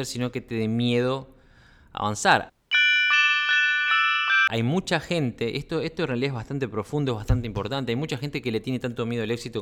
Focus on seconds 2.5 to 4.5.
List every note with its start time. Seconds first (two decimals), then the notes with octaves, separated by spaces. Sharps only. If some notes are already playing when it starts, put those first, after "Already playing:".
2.71 F#6 A6 D7 F#7
3.10 D6 A6 E7 G7
3.49 F#6 A6 E7
3.88 E6 A6 D7
4.28 D6 G6 D7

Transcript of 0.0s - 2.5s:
sino que te dé miedo avanzar.